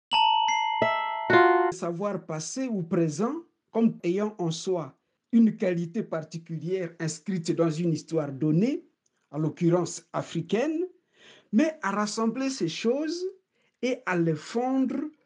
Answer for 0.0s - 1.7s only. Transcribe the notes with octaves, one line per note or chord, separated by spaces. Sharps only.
A5 A#5 F#7
C7
E5
F4 F#4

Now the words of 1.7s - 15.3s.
savoirs passés ou présents comme ayant en soi une qualité particulière inscrite dans une histoire donnée, en l'occurrence africaine, mais à rassembler ces choses et à les fondre